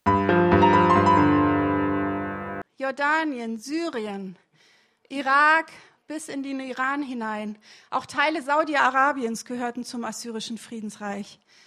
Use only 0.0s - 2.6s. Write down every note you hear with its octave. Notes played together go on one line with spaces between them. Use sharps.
G2 B5
F3
G2
A#5
F3 B5
C6
G2
B5
D3